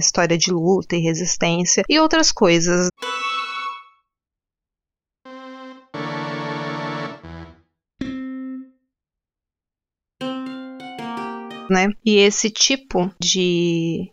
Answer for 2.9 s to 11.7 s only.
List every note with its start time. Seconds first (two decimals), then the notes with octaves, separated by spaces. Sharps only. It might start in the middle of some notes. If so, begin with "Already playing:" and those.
3.02 B4 C#6 E6
5.25 C4
5.94 D3 E3 A3 A#3 D4 C#5
7.24 E2
8.01 C4
10.21 C4
10.46 F5
10.80 F#5
10.99 A#3
11.17 G4
11.50 D#5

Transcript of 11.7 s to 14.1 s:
né? E esse tipo de,